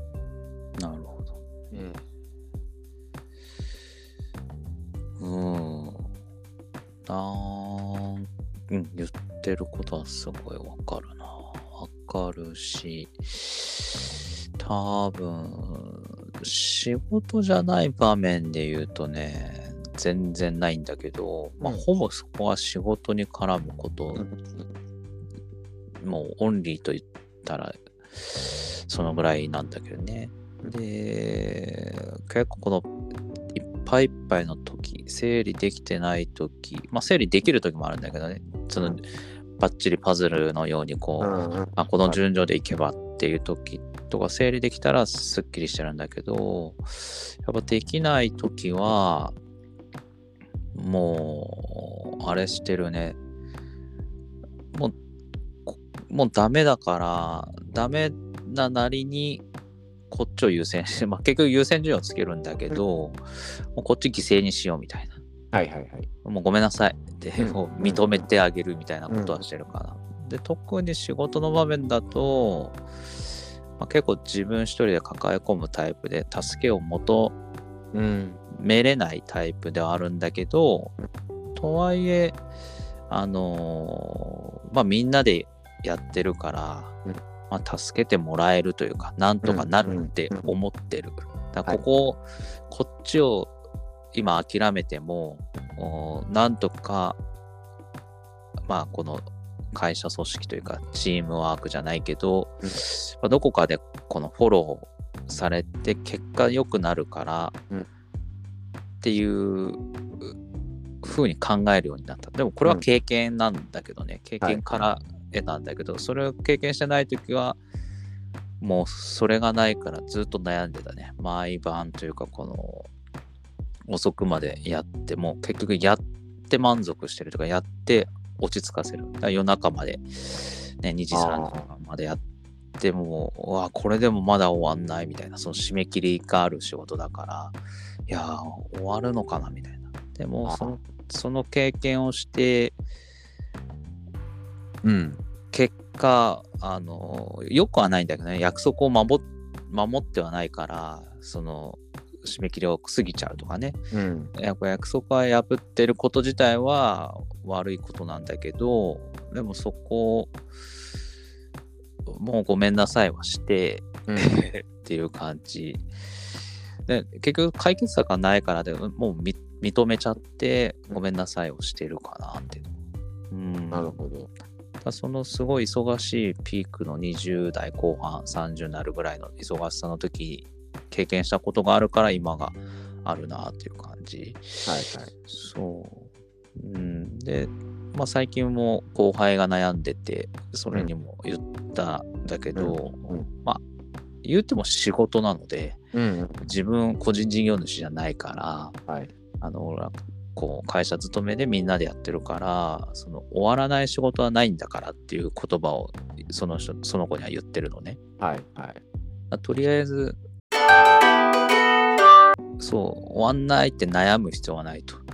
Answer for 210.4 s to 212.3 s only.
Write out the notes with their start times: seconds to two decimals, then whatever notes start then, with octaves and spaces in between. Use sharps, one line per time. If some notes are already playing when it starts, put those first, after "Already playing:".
210.52 B3 D4 F#4 A4 A5
210.68 G5
210.85 G5
211.01 B3 E4 G4 G5
211.33 B4
211.49 B3 F#4 A4 B4
211.98 D4 G4